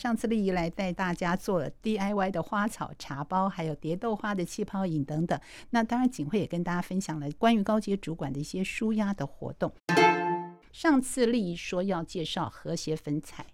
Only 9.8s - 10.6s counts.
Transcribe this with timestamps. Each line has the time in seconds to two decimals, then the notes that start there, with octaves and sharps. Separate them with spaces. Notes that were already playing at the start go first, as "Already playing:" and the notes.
9.89 F3
9.97 F4 A4